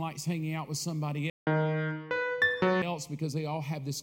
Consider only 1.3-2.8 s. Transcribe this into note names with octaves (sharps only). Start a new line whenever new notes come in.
D#3
B4
A6
F#3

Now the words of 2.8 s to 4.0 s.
else because they all have this